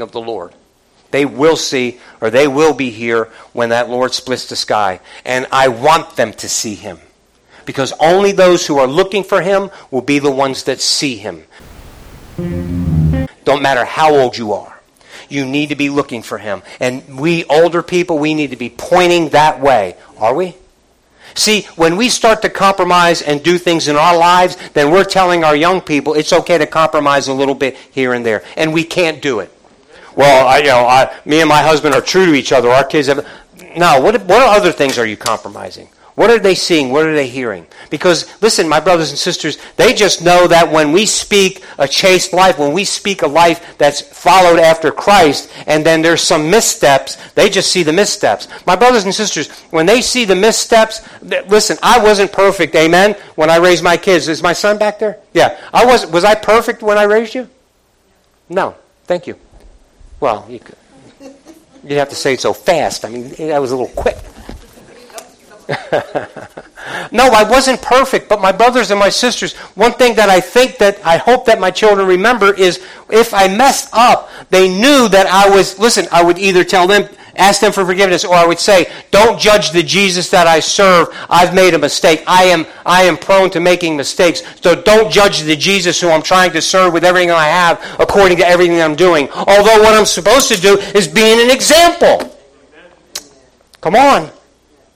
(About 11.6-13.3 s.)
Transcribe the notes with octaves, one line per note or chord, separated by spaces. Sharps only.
F3
F2
F2
D#2
C4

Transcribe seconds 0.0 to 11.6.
of the Lord. They will see, or they will be here when that Lord splits the sky. And I want them to see him. Because only those who are looking for him will be the ones that see him.